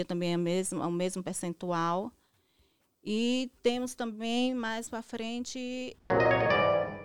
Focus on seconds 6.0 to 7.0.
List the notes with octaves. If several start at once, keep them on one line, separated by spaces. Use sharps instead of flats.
C2 A#2 F#3
D#5
C#5
D#5
G#2 E3 G3 D5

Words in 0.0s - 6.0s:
também é mesmo, é o mesmo percentual. E temos também mais para frente